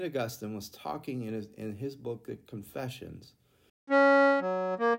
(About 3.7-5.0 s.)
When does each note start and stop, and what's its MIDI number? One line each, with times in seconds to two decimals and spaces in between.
3.90 4.40 61
4.41 4.74 54
4.79 4.93 58